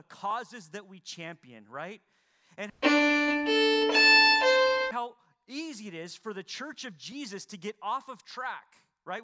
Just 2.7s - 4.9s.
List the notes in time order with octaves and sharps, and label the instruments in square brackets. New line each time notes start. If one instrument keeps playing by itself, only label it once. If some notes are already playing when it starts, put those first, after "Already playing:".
[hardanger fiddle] D4
A4
A5
C5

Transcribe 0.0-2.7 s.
causes that we champion, right? And